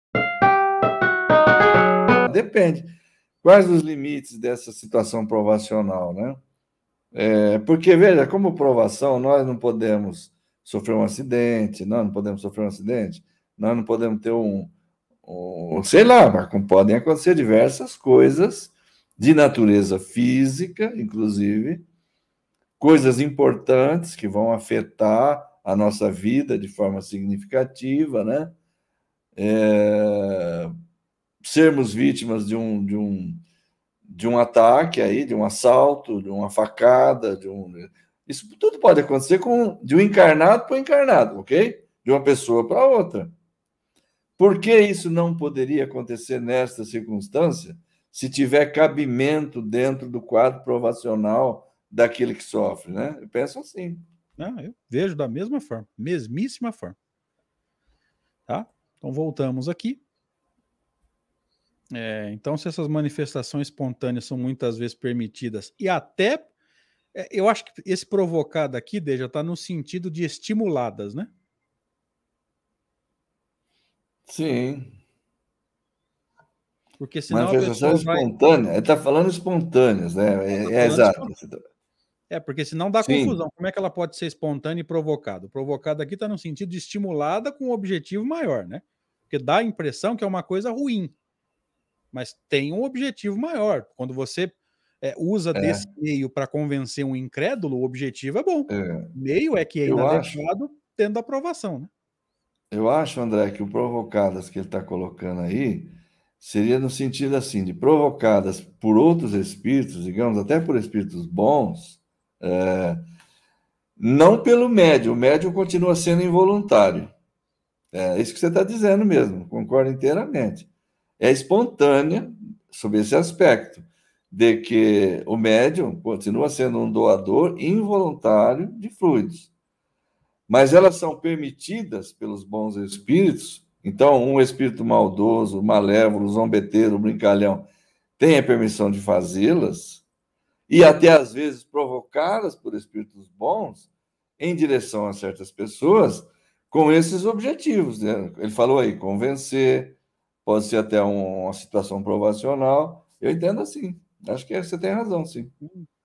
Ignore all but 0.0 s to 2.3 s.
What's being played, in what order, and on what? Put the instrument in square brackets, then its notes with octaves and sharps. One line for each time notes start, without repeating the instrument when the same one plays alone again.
[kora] F5
G4
E5
F#4
D#4
F#4
G#4
F#3
B3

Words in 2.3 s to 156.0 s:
Depende. Quais os limites dessa situação provacional, né? É, porque, veja, como provação, nós não podemos sofrer um acidente, nós não podemos sofrer um acidente, nós não podemos ter um, um sei lá, podem acontecer diversas coisas de natureza física, inclusive, coisas importantes que vão afetar a nossa vida de forma significativa, né? É, sermos vítimas de um, de um de um ataque aí, de um assalto, de uma facada, de um isso tudo pode acontecer com de um encarnado para o encarnado, ok? De uma pessoa para outra. Por que isso não poderia acontecer nesta circunstância? se tiver cabimento dentro do quadro provacional daquele que sofre, né? Eu penso assim. Não, eu vejo da mesma forma, mesmíssima forma. Tá? Então voltamos aqui. É, então, se essas manifestações espontâneas são muitas vezes permitidas e até é, eu acho que esse provocado aqui, já está no sentido de estimuladas, né? Sim. Porque senão Manifestação espontânea, vai... está falando espontâneas, né? É, tá é exato. É, porque senão dá Sim. confusão. Como é que ela pode ser espontânea e provocada? Provocada aqui está no sentido de estimulada com um objetivo maior, né? Porque dá a impressão que é uma coisa ruim. Mas tem um objetivo maior. Quando você é, usa é. desse meio para convencer um incrédulo, o objetivo é bom. É. meio é que é inadequado tendo aprovação, né? Eu acho, André, que o provocadas que ele está colocando aí seria no sentido assim, de provocadas por outros espíritos, digamos, até por espíritos bons, é, não pelo médium, o médium continua sendo involuntário. É isso que você está dizendo mesmo, concordo inteiramente. É espontânea sob esse aspecto, de que o médium continua sendo um doador involuntário de fluidos. Mas elas são permitidas pelos bons espíritos então, um espírito maldoso, malévolo, zombeteiro, brincalhão, tem a permissão de fazê-las e até às vezes provocá-las por espíritos bons em direção a certas pessoas com esses objetivos. Né? Ele falou aí, convencer, pode ser até uma situação provacional. Eu entendo assim. Acho que você tem razão, sim.